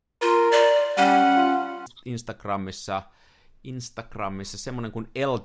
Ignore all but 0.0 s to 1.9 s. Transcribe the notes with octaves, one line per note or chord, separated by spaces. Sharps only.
F4 A#4
D5
G3 C#4 F#5
F4